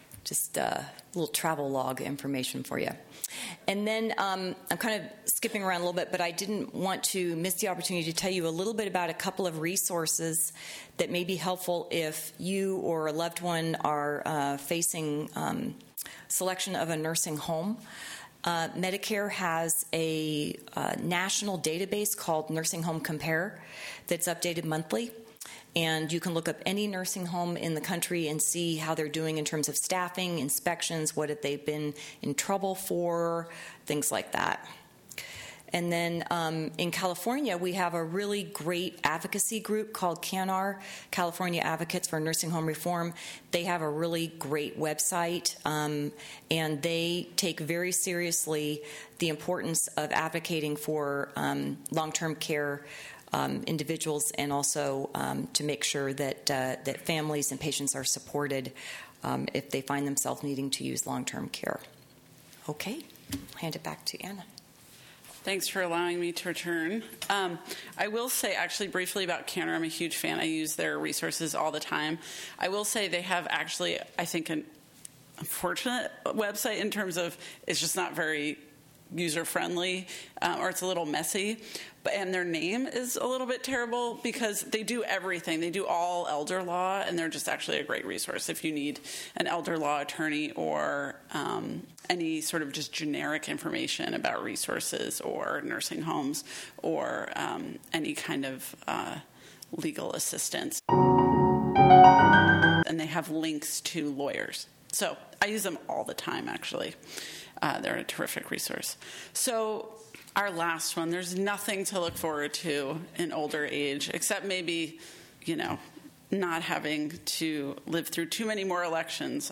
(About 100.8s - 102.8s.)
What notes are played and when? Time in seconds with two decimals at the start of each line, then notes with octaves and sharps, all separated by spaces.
100.89 E2 C#3 F#3 A#5
101.18 A#5
101.32 D2 C#3 F#3
101.75 D2 C#3 F#3 G5
101.90 F#5
102.04 A#5
102.19 G2 E3 F#6
102.33 G6
102.48 G6
102.62 E3 G6